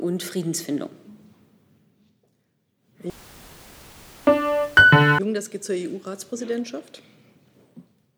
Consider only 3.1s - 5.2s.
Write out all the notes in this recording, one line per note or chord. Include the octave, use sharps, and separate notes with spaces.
D4
F#6
D3